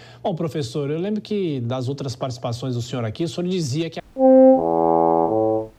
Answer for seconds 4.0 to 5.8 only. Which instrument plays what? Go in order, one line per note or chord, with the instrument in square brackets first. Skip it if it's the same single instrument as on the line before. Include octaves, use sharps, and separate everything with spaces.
[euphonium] C4
E2
A2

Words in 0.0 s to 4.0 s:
Bom, professor, eu lembro que das outras participações do senhor aqui, o senhor dizia que